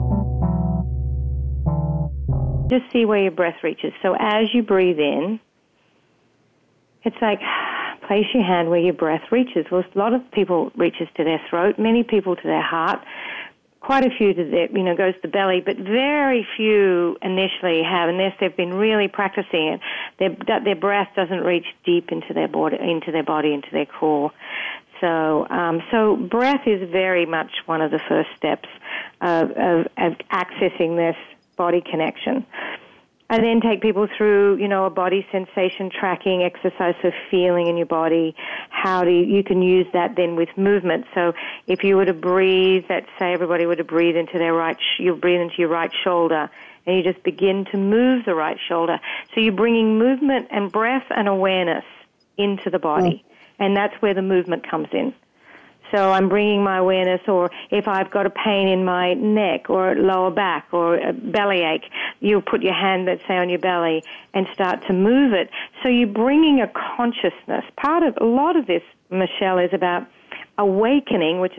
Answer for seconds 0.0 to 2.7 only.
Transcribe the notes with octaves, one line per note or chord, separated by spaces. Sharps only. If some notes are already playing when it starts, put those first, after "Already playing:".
Already playing: C#2 B2
G3 A3
E3 F#3
D3 E3
E1 D2 C3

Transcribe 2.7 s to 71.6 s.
just see where your breath reaches. So as you breathe in, it's like place your hand where your breath reaches. Well, a lot of people reaches to their throat, many people to their heart, quite a few to their, you know, goes to the belly, but very few initially have, unless they've been really practicing it, their, their breath doesn't reach deep into their body, into their body, into their core. So, um, so breath is very much one of the first steps of, of, of accessing this body connection. I then take people through, you know, a body sensation tracking exercise for feeling in your body. How do you, you can use that then with movement. So if you were to breathe, let's say everybody were to breathe into their right, you breathe into your right shoulder and you just begin to move the right shoulder. So you're bringing movement and breath and awareness into the body. Mm. And that's where the movement comes in. So I'm bringing my awareness, or if I've got a pain in my neck or lower back or a belly ache, you put your hand, let's say, on your belly and start to move it. So you're bringing a consciousness. Part of a lot of this, Michelle, is about awakening, which